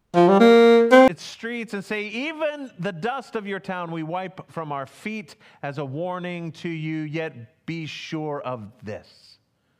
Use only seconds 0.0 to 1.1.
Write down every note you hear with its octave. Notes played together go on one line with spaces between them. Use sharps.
F3
G3
A#3
C4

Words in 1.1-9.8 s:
its streets and say, Even the dust of your town we wipe from our feet as a warning to you, yet be sure of this